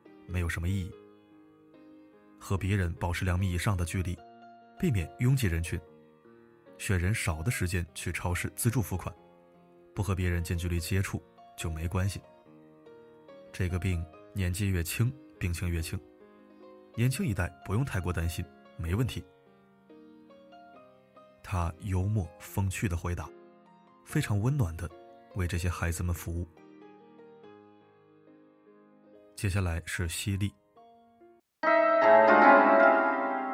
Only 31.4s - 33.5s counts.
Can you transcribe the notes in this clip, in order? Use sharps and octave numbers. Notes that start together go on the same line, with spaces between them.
D#4 E5
A2 A3 G#4 A#5
G#3 D4 F4 F#4
C4 C#4 E4
G4 F5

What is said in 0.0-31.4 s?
没有什么意义。和别人保持两米以上的距离，避免拥挤人群。选人少的时间去超市自助付款，不和别人近距离接触就没关系。这个病年纪越轻，病情越轻，年轻一代不用太过担心，没问题。他幽默风趣的回答，非常温暖的为这些孩子们服务。接下来是犀利，